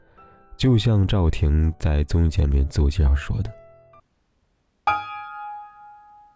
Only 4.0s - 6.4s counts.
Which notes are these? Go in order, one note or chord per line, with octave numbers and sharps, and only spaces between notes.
G#5 D#6 F6 D7